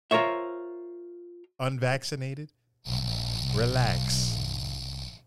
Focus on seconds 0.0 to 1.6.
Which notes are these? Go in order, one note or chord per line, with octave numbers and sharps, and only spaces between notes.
F4 A#4 C5 C#5 E5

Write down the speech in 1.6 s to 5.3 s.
unvaccinated? Relax.